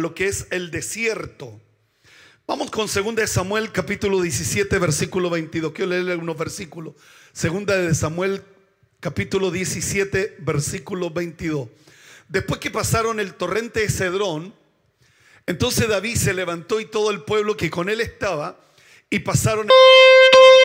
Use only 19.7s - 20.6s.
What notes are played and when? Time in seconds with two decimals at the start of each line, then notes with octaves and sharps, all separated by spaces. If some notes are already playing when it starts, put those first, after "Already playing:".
Already playing: C5
20.34 C5